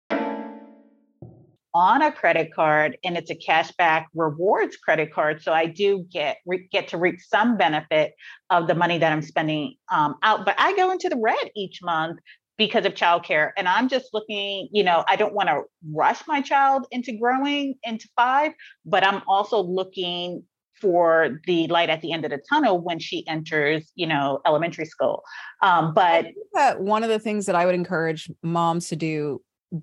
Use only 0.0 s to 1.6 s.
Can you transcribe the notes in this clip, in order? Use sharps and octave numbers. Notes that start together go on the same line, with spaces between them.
A3 A#3 C#4 D4 E4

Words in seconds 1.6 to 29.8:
on a credit card and it's a cashback rewards credit card so i do get re- get to reap some benefit of the money that i'm spending um, out but i go into the red each month because of childcare. And I'm just looking, you know, I don't want to rush my child into growing into five, but I'm also looking for the light at the end of the tunnel when she enters, you know, elementary school. Um, but one of the things that I would encourage moms to do,